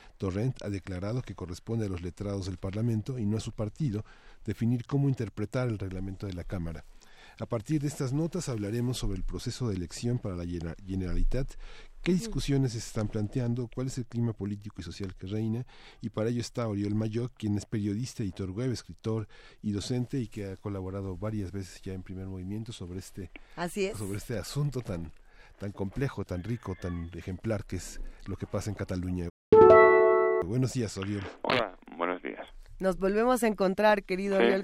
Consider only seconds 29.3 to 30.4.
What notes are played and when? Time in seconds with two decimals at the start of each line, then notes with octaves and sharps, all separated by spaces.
29.53 A4
29.61 F#4
29.70 E5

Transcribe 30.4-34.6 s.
Buenos días, Oriol. Hola. Nos volvemos a encontrar, querido Oriol.